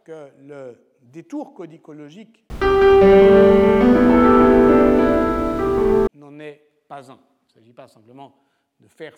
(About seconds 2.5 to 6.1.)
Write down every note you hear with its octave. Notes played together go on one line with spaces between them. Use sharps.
G4
G4
G3
A3
A3
B3
E4
A4
G4
E4
D4
E4
G4
A3